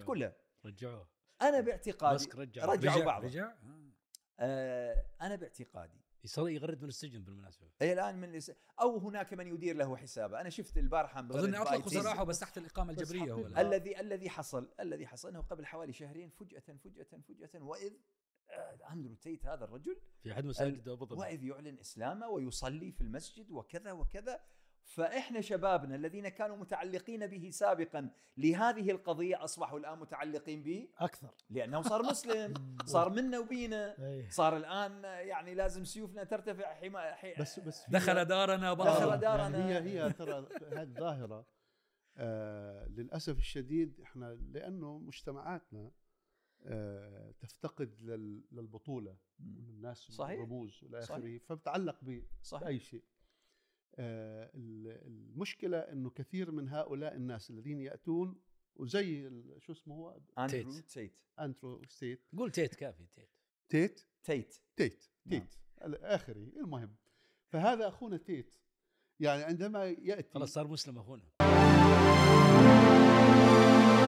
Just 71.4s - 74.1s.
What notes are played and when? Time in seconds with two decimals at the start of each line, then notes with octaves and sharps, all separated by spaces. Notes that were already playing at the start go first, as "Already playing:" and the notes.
Already playing: F2 D3 G3
71.52 A5
71.97 C6
72.44 A#2 A3 C4
73.38 D6